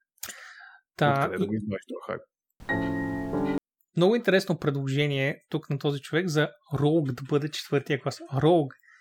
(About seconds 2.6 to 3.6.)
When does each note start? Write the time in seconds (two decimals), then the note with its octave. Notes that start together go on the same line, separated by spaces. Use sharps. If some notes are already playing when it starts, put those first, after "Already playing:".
2.69 A2 F3 C#4 A#6
3.33 D3 G3 C#4